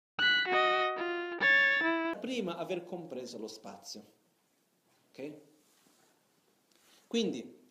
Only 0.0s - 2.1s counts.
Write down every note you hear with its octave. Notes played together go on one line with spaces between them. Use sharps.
F#6 B6
F#4 D#5
F4
C#5 A6
E4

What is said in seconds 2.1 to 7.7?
prima aver compreso lo spazio. Ok? Quindi,